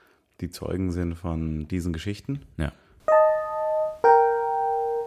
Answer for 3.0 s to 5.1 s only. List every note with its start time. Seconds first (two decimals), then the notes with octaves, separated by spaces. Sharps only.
3.08 D#5 A5
4.04 A#4 G5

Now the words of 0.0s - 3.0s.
die Zeugen sind von diesen Geschichten Ja.